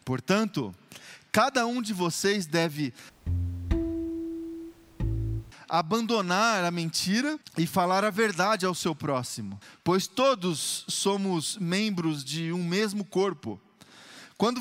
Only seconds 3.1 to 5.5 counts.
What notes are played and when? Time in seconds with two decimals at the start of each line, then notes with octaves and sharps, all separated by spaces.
3.26 F2
3.71 E4
5.00 A1